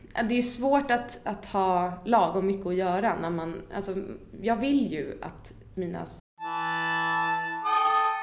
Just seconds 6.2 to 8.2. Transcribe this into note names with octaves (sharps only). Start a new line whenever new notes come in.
E3 A5
A4 G5 D#6